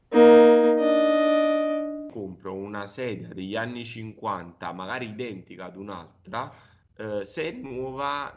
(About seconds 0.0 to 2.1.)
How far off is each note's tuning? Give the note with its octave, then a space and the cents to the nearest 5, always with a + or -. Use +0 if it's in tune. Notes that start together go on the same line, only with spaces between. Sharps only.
A#3 +20 D#4 +0
D4 +0 D#5 +0